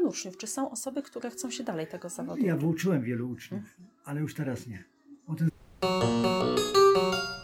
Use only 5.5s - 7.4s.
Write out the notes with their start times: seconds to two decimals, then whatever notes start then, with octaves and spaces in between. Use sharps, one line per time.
5.83 F#3
6.01 A#2
6.24 F#3
6.41 B1
6.57 G#4
6.75 G4
6.95 F#3
7.12 F5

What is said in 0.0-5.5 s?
uczniów? Czy są osoby, które chcą się dalej tego zawodu? Ja wyuczyłem wielu uczniów, ale już teraz nie. Bo ten